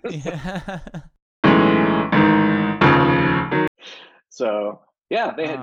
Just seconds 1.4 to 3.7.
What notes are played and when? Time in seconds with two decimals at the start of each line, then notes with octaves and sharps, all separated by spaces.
1.44 B1 A2 E3 G#3 C#4
2.12 A1 G#2 D#3
2.81 F1 D#2 C#3 F3
3.51 D#3 F#3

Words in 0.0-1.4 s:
yeah.